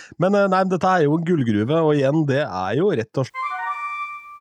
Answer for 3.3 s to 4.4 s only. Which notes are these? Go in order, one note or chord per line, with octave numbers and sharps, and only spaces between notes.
C6
D6
F#5
A#5
D6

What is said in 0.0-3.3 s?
Men eh, nei, dette er jo en gullgruve, og igjen, det er jo rett og